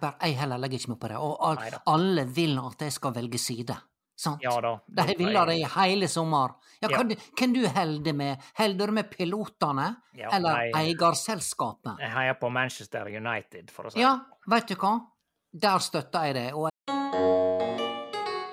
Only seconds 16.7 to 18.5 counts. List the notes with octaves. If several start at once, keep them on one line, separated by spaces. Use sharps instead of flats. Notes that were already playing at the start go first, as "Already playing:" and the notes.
C#4
F#2
A#2
D5
G#4
F#4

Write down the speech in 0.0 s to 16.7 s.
Berr, Jeg heller legger ikke meg opp i det. Og all, alle vil at jeg skal velge side. Sant? Ja da. De ville det i hele sommer. Ja, Ja. Hvem du- holder med? Holder du med pilotene, Ja, eller nei. eierselskapet? Jeg heier på Manchester United, for å si det Ja, vet du hva? Der støtter jeg det, og